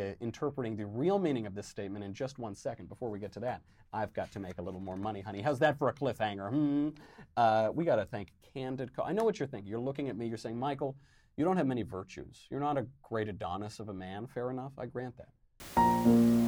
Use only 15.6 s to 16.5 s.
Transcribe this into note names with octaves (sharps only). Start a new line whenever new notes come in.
A#1 A#5
A#2 A#3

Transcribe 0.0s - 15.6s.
interpreting the real meaning of this statement in just one second. Before we get to that, I've got to make a little more money, honey. How's that for a cliffhanger? Hmm. Uh, we got to thank Candid Co. I know what you're thinking. You're looking at me. You're saying, Michael, you don't have many virtues. You're not a great Adonis of a man, fair enough, I grant that.